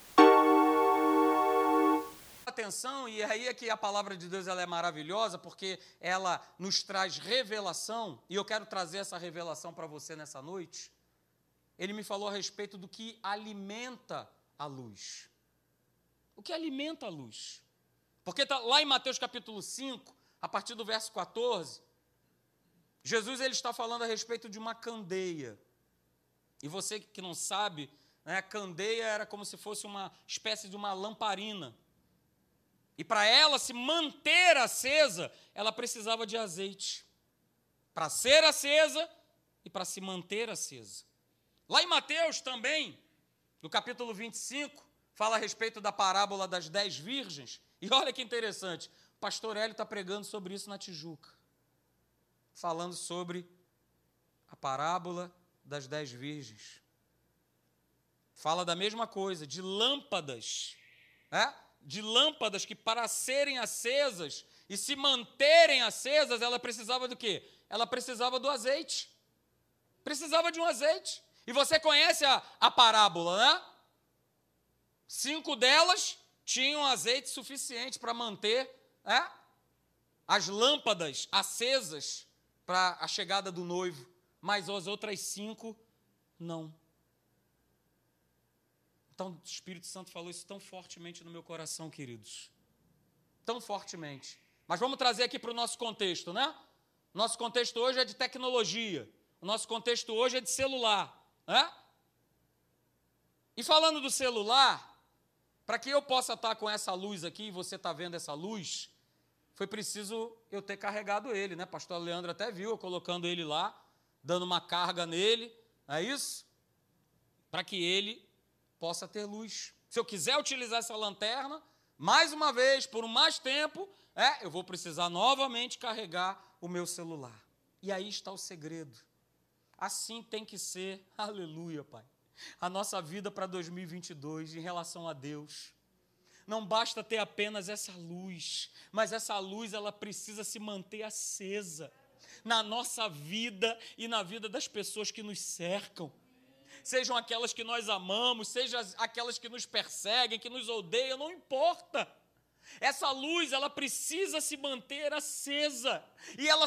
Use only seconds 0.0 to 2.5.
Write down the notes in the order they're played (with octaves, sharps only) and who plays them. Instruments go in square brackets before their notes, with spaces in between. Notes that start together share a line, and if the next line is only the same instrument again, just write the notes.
[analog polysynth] D#4 G4 A#4 F#5 A5 C#6